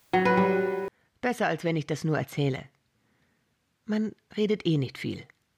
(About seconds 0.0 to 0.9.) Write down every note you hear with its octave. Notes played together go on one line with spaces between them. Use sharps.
F#3
B4
G3